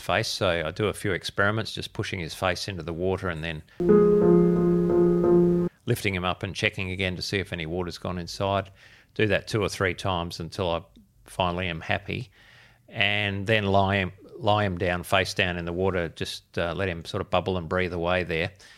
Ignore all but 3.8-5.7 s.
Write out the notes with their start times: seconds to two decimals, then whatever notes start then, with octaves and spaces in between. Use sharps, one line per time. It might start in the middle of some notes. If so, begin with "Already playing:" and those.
Already playing: F3
3.89 G#3
4.22 F3
4.56 F3
4.90 F3
5.24 F3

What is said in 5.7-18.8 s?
lifting him up and checking again to see if any water's gone inside. Do that two or three times until I finally am happy, and then lie him lie him down face down in the water. Just uh, let him sort of bubble and breathe away there.